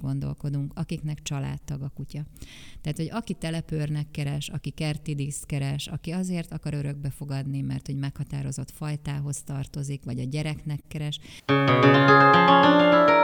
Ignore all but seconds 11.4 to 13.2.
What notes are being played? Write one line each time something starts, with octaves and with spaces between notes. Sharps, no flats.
C#3
B2
C#3
F4
G#4
C5
F3
C#4
D4
F5
E4
A#4